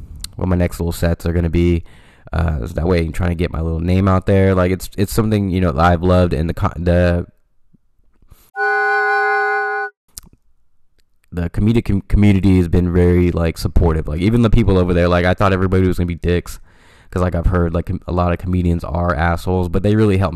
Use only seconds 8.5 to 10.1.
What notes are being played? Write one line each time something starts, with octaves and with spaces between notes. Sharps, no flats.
G#4 G5 C6 F#6